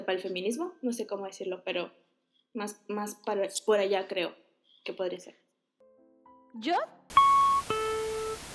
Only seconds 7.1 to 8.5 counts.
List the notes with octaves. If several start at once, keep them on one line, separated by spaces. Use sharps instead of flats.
C#6
A4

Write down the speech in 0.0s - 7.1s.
para el feminismo, no sé cómo decirlo, pero más, más para, por allá creo que podría ser. Yo